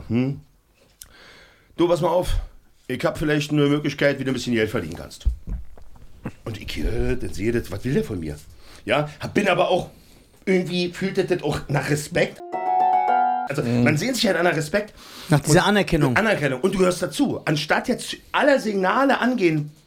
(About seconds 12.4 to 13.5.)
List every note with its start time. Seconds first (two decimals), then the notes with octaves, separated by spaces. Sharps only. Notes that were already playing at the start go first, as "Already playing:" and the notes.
Already playing: F4
12.52 F#3 E5 F#5
12.66 F#5 G#5
12.79 F#3 G5 A5
12.93 F#5 G#5
13.07 B3 F5 G5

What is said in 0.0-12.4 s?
Hm. Du, pass mal auf, ich habe vielleicht eine Möglichkeit, wie du ein bisschen Geld verdienen kannst. Und ich äh, dann sehe das, was will der von mir? Ja, bin aber auch irgendwie fühlt das auch nach Respekt.